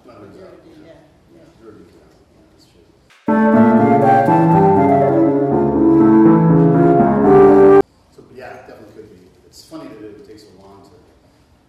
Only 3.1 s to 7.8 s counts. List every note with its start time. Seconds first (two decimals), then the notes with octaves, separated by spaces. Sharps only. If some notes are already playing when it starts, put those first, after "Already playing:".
3.28 A3 D5
3.53 A#2 E5
3.78 C#3 F5
4.02 C#4 G5
4.27 E3 A5
4.52 G2 G5
4.76 C#3 F5
4.89 E5
5.01 C#4 D5
5.08 F4
5.13 E4
5.26 C#3 D4
5.45 G4
5.51 D2 F4
5.75 C#3 E4
6.00 A3
6.25 E3
6.49 C#3
6.74 C#3 F4
6.99 C#2 C#4
7.23 D3 G4
7.49 D4